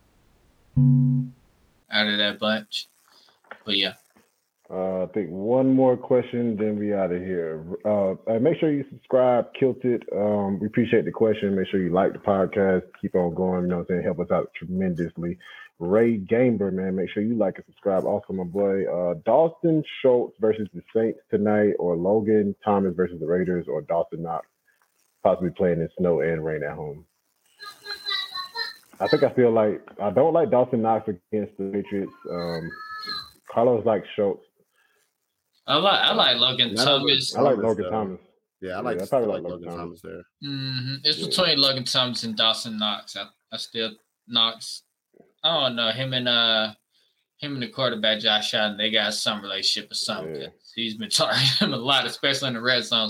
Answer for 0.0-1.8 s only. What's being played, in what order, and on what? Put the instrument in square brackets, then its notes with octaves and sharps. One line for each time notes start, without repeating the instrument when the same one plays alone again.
[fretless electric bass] C#3 B3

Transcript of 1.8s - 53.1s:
out of that bunch. But yeah. Uh, I think one more question, then we out of here. Uh, make sure you subscribe, Kilted. Um, we appreciate the question. Make sure you like the podcast. Keep on going. You know what I'm saying? Help us out tremendously. Ray Gamer, man, make sure you like and subscribe. Also, my boy, uh, Dawson Schultz versus the Saints tonight, or Logan Thomas versus the Raiders, or Dawson Knox possibly playing in snow and rain at home. I think I feel like I don't like Dawson Knox against the Patriots. Um, Carlos likes Schultz. I like I like Logan Yeah, I Thomas. I like Logan though. Thomas. Yeah, I like. Yeah, I I probably like like Logan Logan Thomas there. hmm It's Yeah. between Logan Thomas and Dawson Knox. I, I still Knox. I don't know him and uh him and the quarterback Josh Allen. They got some relationship or something. Yeah. He's been targeting him a lot, especially in the red zone.